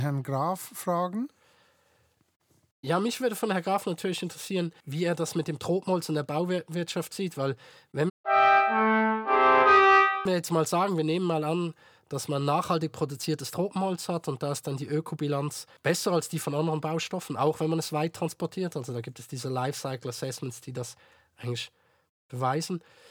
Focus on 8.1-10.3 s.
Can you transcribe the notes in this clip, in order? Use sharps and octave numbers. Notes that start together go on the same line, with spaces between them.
G4 D#5 E5 G5
A3
C4 D4 E4 G4 G#4 C5
G4 D#6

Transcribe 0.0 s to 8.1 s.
Herrn Graf fragen? Ja, mich würde von Herrn Graf natürlich interessieren, wie er das mit dem Tropenholz in der Bauwirtschaft sieht, weil wenn